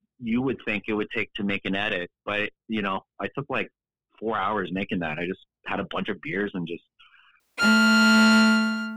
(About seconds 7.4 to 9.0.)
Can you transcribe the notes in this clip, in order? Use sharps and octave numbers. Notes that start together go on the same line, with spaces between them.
A3 F6